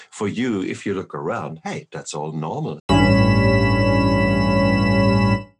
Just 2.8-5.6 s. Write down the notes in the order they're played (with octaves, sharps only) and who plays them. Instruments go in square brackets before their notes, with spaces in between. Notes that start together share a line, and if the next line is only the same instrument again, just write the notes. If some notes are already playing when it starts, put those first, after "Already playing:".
[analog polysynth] A1 G2 C#4 B5 E7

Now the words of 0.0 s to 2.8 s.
For you, if you look around, hey, that's all normal.